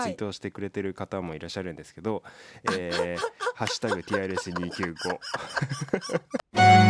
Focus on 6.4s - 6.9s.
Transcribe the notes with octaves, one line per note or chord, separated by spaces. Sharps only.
G#2 F#3 F#5